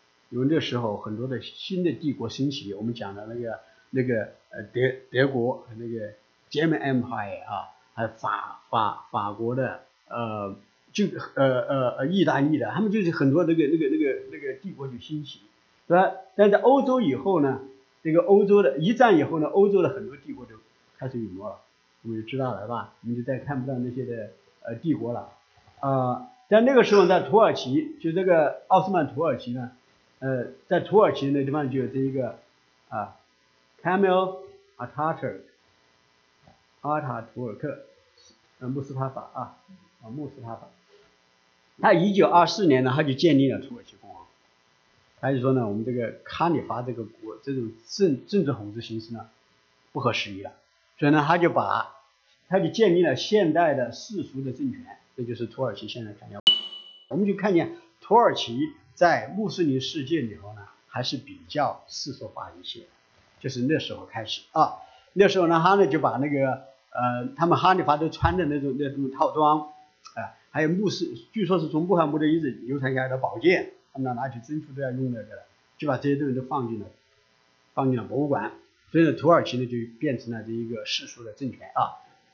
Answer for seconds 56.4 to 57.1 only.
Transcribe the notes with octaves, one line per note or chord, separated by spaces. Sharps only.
F#7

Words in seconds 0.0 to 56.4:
因为那时候很多的新的帝国兴起，我们讲的那个那个呃德德国那个 German Empire 啊，还有法法法国的呃 就呃呃呃意大利的，他们就是很多那个那个那个那个帝国就兴起，是吧？但在欧洲以后呢，这个欧洲的一战以后呢，欧洲的很多帝国就开始陨落了。我们就知道了，是吧？我们就再看不到那些的呃帝国了，啊，在那个时候，在土耳其，就这个奥斯曼土耳其呢，呃，在土耳其那地方就有这一个啊，Camel Atatürk，阿塔图尔克，呃，穆斯塔法啊，啊，穆斯塔法，他一九二四年呢，他就建立了土耳其共和国，他就说呢，我们这个卡里法这个国这种政政治统治形式呢，不合时宜了，所以呢，他就把他就建立了现代的世俗的政权，这就是土耳其现在看见。